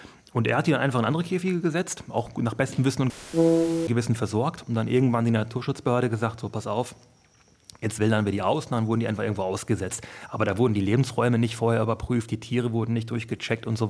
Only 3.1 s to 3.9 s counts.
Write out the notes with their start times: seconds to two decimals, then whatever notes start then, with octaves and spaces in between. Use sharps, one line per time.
3.35 E3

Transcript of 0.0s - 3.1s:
Und er hat die dann einfach in andere Käfige gesetzt, auch nach bestem Wissen und